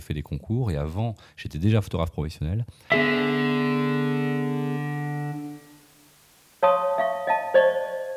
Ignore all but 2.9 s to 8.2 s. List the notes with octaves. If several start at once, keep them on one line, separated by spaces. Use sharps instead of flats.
D3 B3 G#4 E5
C#5 F5 A5 C6 C#6 D#6
E5 F5 C#6
D#5 F5 A5
C5 D5 D#5 C#6